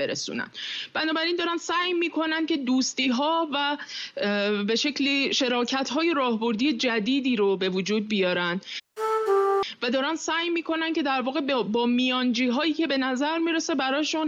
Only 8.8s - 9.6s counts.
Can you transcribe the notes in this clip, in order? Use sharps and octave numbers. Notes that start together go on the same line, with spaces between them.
A4
G4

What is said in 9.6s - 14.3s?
و دارن سعی می‌کنن که در واقع با میانجی هایی که به نظر می‌رسه براشون